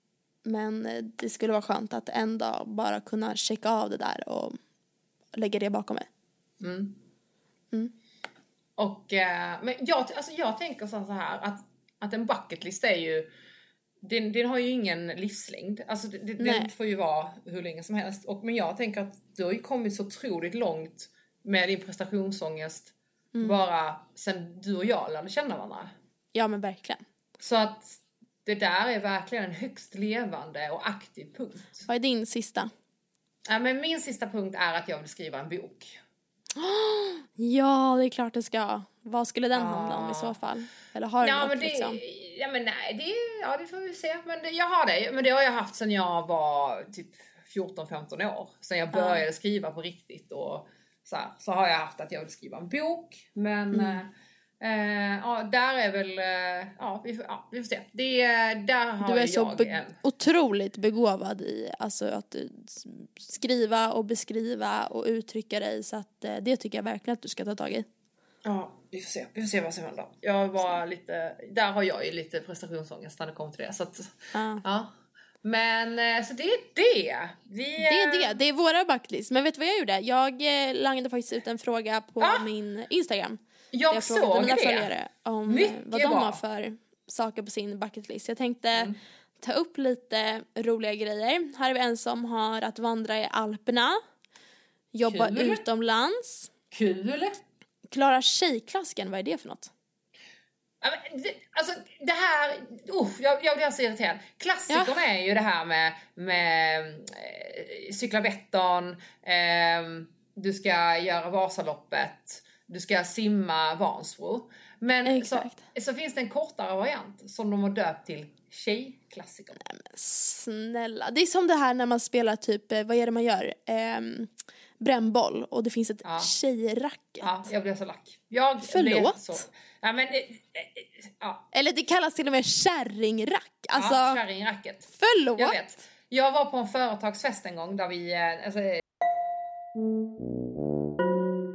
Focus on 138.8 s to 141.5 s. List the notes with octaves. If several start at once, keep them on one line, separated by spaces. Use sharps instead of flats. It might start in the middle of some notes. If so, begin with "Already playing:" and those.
F5
A3
B1
D2
F#3 F4 C5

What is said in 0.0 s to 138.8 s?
Men eh, det skulle vara skönt att en dag bara kunna checka av det där och lägga det bakom mig. Och, eh, men jag, alltså jag tänker så här att, att en bucketlist är ju den, den har ju ingen livslängd. Alltså Nej. den får ju vara hur länge som helst. Och, men jag tänker att du har ju kommit så otroligt långt med din prestationsångest bara sen du och jag lärde känna varandra. Ja men verkligen. Så att det där är verkligen en högst levande och aktiv punkt. Vad är din sista? Ja, men min sista punkt är att jag vill skriva en bok. Ja, det är klart det ska. Vad skulle den handla om i så fall? Eller har du Ja något men, det, liksom? ja men nej, det, ja det får vi se. Men det, jag har det. Men det har jag haft sedan jag var typ 14-15 år. Sen jag började skriva på riktigt och så, här, så har jag haft att jag vill skriva en bok. Men Mm. Eh, eh, ja, där är väl, eh, ja vi, får, ja vi får se. Det, där har Du är så jag be- en. otroligt begåvad i alltså, att s- skriva och beskriva och uttrycka dig så att eh, det tycker jag verkligen att du ska ta tag i. Ja, vi får se. Vi får se vad som händer. Jag var lite, där har jag ju lite prestationsångest när det kommer till det. Så att, Ja. ja. Men eh, så det är det. Vi, Det är det, det är våra bucketlist. Men vet du vad jag gjorde? Jag eh, langade faktiskt ut en fråga på Ah! min Instagram. Jag såg frågade mina det. följare om Mycket vad de bra. har för saker på sin bucketlist. Jag tänkte Mm. ta upp lite roliga grejer. Här har vi en som har att vandra i Alperna, jobba Kul. utomlands, Kul! klara tjejklassiken, vad är det för något? Ja, alltså det här, uff, jag, jag blir så irriterad. Klassikern är ju det här med, med eh, cykla Vättern, eh, du ska göra Vasaloppet, du ska simma Vansbro. Men så, så finns det en kortare variant som de har döpt till Tjejklassikern. Snälla, det är som det här när man spelar typ, eh, vad är det man gör? Ehm, brännboll och det finns ett Ja. tjejracket. Ja, jag blev så lack. Jag Förlåt? så, ja men, eh, eh, ja. Eller det kallas till och med kärringrack. Alltså, ja, kärringracket. förlåt. Jag vet. Jag var på en företagsfest en gång där vi, eh, alltså